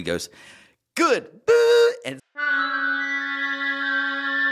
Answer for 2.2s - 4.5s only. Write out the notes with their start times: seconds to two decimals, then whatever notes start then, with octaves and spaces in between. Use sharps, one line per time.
2.37 D4 F#6
2.50 C#4
2.57 E6
2.72 C#4 G6
2.79 F#6
2.99 B6
3.19 A6
3.40 B6
3.60 A6
3.81 G6
4.01 A6
4.13 G6
4.22 A6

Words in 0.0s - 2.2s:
goes, good, and